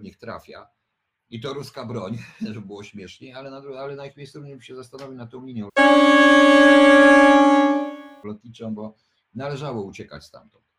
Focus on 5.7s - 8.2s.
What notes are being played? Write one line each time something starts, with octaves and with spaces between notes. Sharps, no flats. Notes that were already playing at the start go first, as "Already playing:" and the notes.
C#4 D4 C#5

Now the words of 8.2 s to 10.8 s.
lotniczą, bo należało uciekać stamtąd.